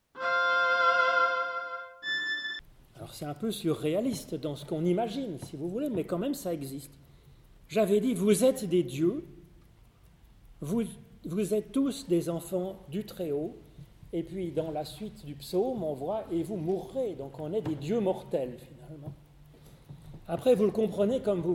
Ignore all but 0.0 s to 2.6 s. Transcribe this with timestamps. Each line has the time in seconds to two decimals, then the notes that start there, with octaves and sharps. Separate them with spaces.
0.17 C5 F5
2.04 A6